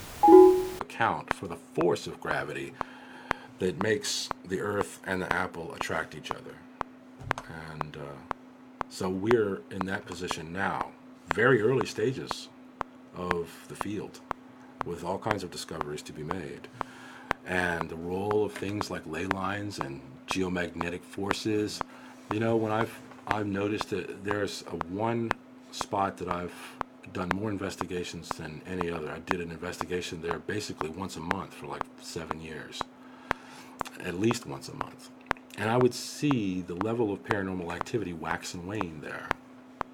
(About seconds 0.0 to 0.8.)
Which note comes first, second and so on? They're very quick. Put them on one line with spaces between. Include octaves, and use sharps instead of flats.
G#5 E4 F#4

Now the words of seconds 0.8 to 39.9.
account for the force of gravity that makes the Earth and the apple attract each other. And uh, so we're in that position now, very early stages of the field, with all kinds of discoveries to be made. And the role of things like ley lines and geomagnetic forces. You know, when I've I've noticed that there's a one spot that I've done more investigations than any other. I did an investigation there basically once a month for like seven years, at least once a month. And I would see the level of paranormal activity wax and wane there.